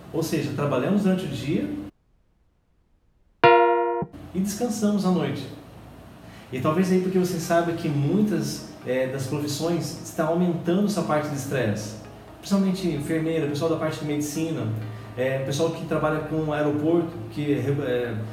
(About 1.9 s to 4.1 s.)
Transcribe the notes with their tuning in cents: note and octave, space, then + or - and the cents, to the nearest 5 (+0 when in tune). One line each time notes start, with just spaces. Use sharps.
F4 +0 A#4 +25 F5 -30